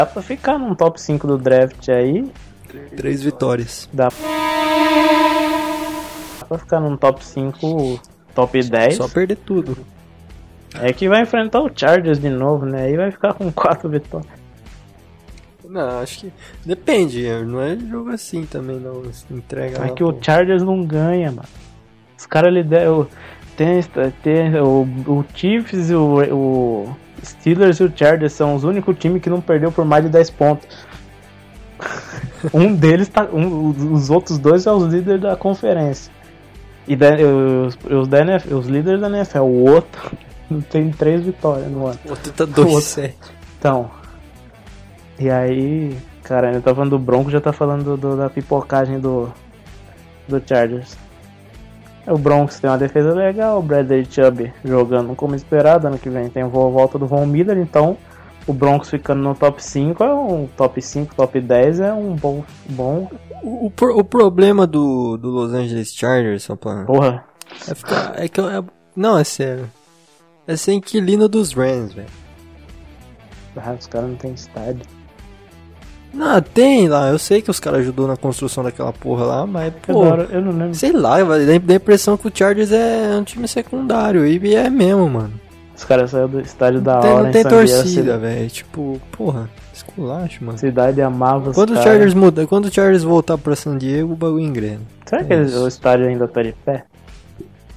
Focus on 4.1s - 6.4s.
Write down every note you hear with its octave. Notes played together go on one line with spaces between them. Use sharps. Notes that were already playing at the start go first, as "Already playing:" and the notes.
D#4 E4